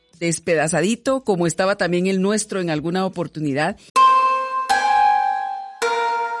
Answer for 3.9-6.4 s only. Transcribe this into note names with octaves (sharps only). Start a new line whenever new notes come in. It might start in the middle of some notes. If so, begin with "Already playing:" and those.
C5
G5 G#5
A#4 F5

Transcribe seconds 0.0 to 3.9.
despedazadito, como estaba también el nuestro en alguna oportunidad.